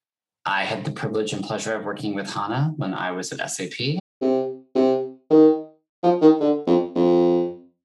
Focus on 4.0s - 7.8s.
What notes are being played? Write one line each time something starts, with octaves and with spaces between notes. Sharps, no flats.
C3
C3
D#3
F3
D#3
D3
F2
F2